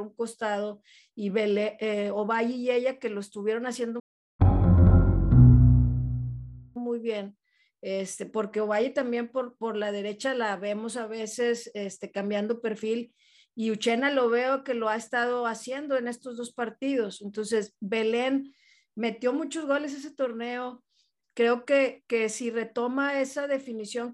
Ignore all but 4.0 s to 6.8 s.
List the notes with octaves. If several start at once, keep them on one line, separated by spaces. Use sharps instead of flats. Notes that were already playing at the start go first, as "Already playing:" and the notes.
F#1 F#2
F2
F2
F#1 F#2
B1 B2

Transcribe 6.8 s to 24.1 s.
muy bien, este, porque Ovalle también por, por la derecha la vemos a veces este, cambiando perfil y Uchena lo veo que lo ha estado haciendo en estos dos partidos. Entonces, Belén metió muchos goles ese torneo. Creo que, que si retoma esa definición